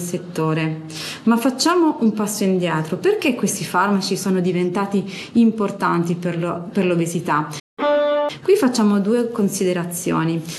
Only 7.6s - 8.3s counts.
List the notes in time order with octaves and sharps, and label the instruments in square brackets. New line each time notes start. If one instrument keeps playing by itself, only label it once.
[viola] D4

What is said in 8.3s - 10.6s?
Qui facciamo due considerazioni.